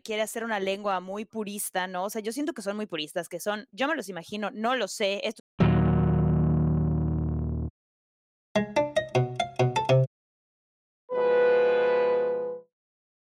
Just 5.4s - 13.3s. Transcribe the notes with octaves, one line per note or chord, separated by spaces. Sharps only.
D#2 A#2 D#3 F#3
G#3
D4
D#5
B2
F5
B2
A4
C3
B2 F3 G#3 B4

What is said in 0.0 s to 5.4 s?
quiere hacer una lengua muy purista, ¿no? O sea, yo siento que son muy puristas, que son, yo me los imagino, no lo sé, esto